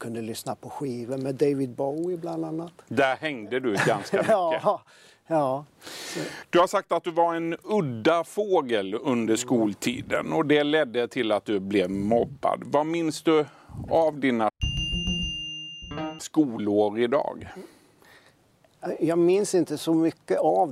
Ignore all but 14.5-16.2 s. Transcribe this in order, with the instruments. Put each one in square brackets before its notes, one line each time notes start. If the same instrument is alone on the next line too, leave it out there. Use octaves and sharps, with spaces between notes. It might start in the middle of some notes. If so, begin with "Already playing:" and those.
[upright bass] D3 [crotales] F7
[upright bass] D#3 [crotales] F7
[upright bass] F3
[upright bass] F3 [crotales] F7
[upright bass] D#3 [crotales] F7
[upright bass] F3
D3
D#3